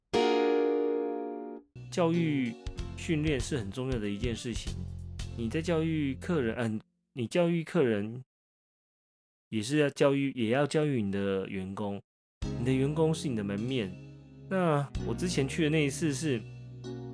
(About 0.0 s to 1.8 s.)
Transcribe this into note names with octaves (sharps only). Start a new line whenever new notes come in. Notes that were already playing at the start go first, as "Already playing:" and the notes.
A#3 D4 F4 F#4 G#4 A#4